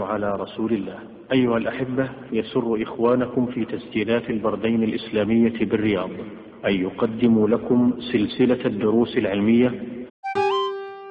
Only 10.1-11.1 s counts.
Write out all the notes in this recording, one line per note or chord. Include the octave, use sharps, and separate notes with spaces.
G5
G4 G#5
C6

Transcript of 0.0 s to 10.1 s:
على رسول الله. أيها الأحبة يسر إخوانكم في تسجيلات البردين الإسلامية بالرياض أن يقدموا لكم سلسلة الدروس العلمية